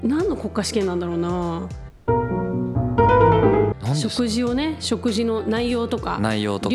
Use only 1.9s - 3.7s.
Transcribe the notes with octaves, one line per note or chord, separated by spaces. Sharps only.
B1 A#4
F#3
B2
B1
G#1 A#4
B4
E3 A#4
A4
G#2 G4
G#4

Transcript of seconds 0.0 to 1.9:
何の国家試験なんだろうな